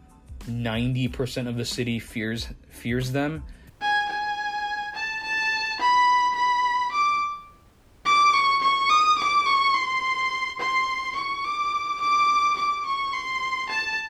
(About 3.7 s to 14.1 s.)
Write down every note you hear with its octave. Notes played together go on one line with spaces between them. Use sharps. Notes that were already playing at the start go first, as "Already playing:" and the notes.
G#5
G#5
A5
A5
B5
B5
D6
D6
C#6
C#6
D#6
D6
C#6
C6
C6
C#6
D6
D6
D6
C#6
C6
A5